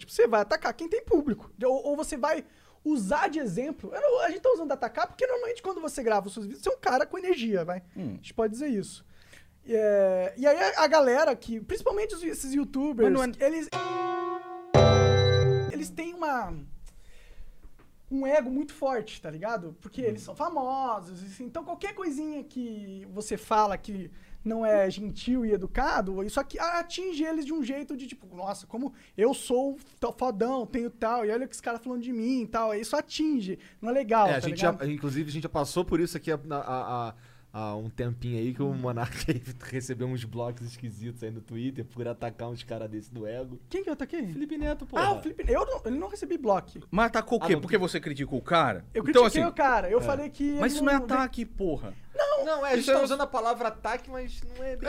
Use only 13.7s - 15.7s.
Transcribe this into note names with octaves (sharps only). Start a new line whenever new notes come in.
F4 F#4
D2 G2 C3 G4 A4 B4